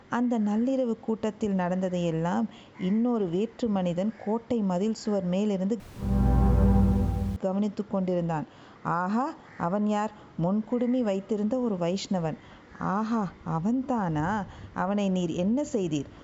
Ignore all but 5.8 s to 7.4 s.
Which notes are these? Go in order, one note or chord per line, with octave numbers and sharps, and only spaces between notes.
A#1 E2 G2 B2 G3